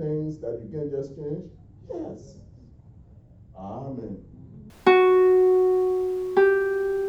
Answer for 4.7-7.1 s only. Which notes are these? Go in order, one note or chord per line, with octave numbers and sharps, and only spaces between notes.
F#4
G4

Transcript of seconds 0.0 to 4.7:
things that you can't just change? Yes. Amen.